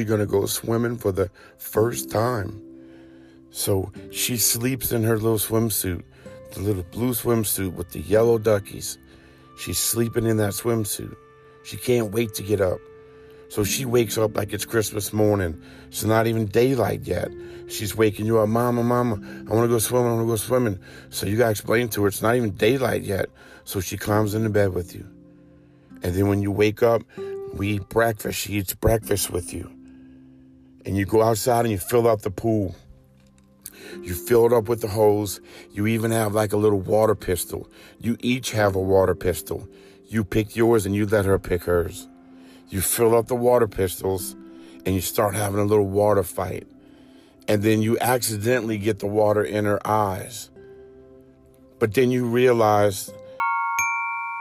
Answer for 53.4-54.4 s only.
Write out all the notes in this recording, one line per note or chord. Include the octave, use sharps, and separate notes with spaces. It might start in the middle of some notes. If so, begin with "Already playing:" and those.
Already playing: A#5 C#6 F6 C#7
D7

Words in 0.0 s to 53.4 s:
going to go swimming for the first time. So she sleeps in her little swimsuit, the little blue swimsuit with the yellow duckies. She's sleeping in that swimsuit. She can't wait to get up. So she wakes up like it's Christmas morning. It's not even daylight yet. She's waking you up, Mama, Mama, I want to go swimming. I want to go swimming. So you got to explain to her it's not even daylight yet. So she climbs into bed with you. And then when you wake up, we eat breakfast. She eats breakfast with you. And you go outside and you fill up the pool. You fill it up with the hose. You even have like a little water pistol. You each have a water pistol. You pick yours and you let her pick hers. You fill up the water pistols and you start having a little water fight. And then you accidentally get the water in her eyes. But then you realize